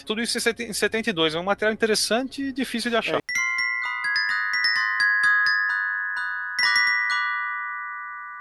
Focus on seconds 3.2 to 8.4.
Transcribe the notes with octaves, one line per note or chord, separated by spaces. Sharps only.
B6
C6 F6 C7
B6
B5 D#6 F#6
G#6
A6
B5 D#6 F#6 A#6
B6
A#6
C6 D#6 F#6 A6
G#6
C6 D#6 F#6 G#6
A6
B5 D#6 F#6
B5 D#6 F#6
B6
B5 D6 F#6 A#6
B6
B6
B5 D6 F#6